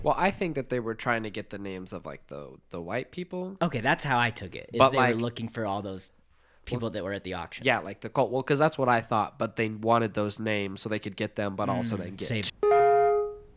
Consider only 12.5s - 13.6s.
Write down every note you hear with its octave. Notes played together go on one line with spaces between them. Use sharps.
G#4
F5
G#4